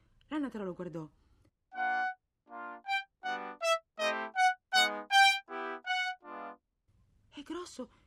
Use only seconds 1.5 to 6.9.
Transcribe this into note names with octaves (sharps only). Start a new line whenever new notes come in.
A#3 D4 F4 F#5
A#3 D4 F4
G5
G3 B3 D4 F#4 F#5
E5
A3 C4 E4 G4 D#5
F#5
G#3 B3 D#4 F#5
G5
B3 E4 G4
F#5
G#3 B3 D4 F4